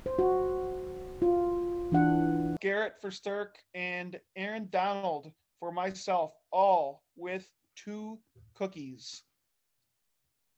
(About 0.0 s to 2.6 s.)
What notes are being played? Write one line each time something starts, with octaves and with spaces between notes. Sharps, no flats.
C5
F#4
F4
E3 D4 F#5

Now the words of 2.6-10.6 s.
Garrett for Stirk, and Aaron Donald for myself, all with two cookies.